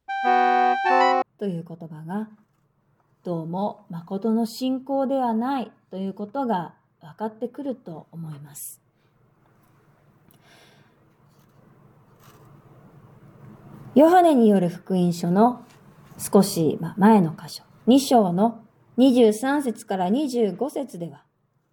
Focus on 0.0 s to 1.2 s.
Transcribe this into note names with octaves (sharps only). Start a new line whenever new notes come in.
G5
B3 F#4
C4 F#4 A5
B5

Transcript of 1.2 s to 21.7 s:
という言葉がどうも誠の信仰ではないということが分かってくると思います。ヨハネによる福音書の 少し前の箇所、2章の 23節から25節では、